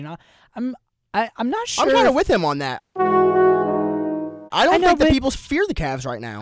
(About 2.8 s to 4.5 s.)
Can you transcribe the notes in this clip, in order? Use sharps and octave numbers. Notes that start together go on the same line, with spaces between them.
G#2 E3 G#3 F#4
F#4
D#4